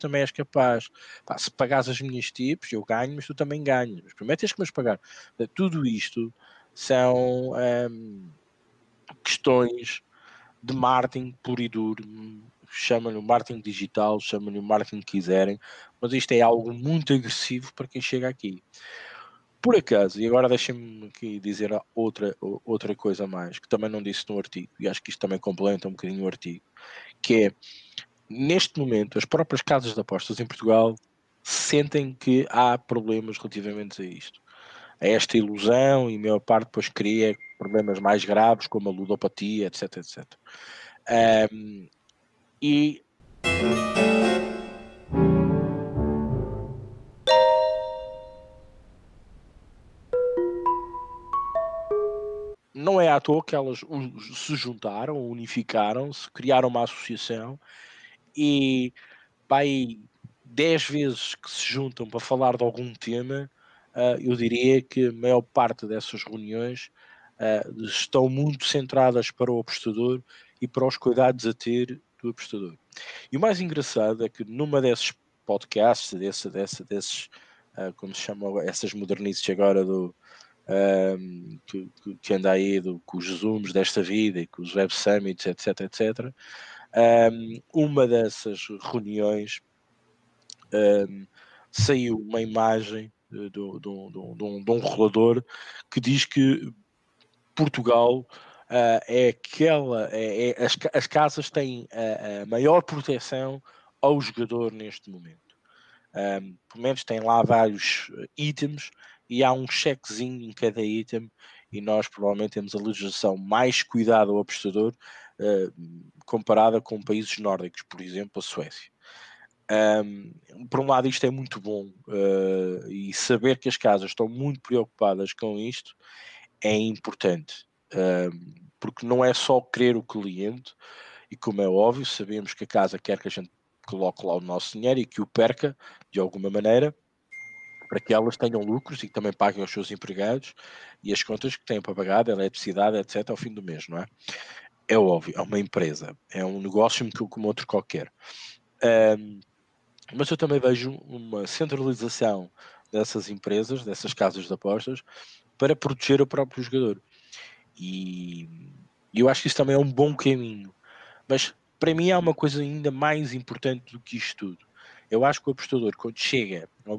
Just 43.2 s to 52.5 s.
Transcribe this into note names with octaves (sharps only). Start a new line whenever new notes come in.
F2 E3 E5 C6
D2 A#2
D5 D#5
A2 C#3 G3 E4 A4
F3 C4 F#4
D#2 A2 C#3 E3 G3 C#4
D3
D2
G#1 C3
C5 D#5 A#5
B4
F4
B5
C#6
E5
G#4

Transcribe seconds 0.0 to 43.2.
também és capaz. Pá, se pagares as minhas tipos, eu ganho, mas tu também ganhas. Mas primeiro tens que me pagar. Tudo isto são hum, questões de marketing puro e duro. Chamam-lhe o marketing digital, chamam-lhe o marketing que quiserem, mas isto é algo muito agressivo para quem chega aqui. Por acaso, e agora deixem-me aqui dizer outra, outra coisa mais, que também não disse no artigo, e acho que isto também complementa um bocadinho o artigo, que é, neste momento, as próprias casas de apostas em Portugal sentem que há problemas relativamente a isto. A esta ilusão, e a maior parte depois cria problemas mais graves, como a ludopatia, etc, etc. Um, e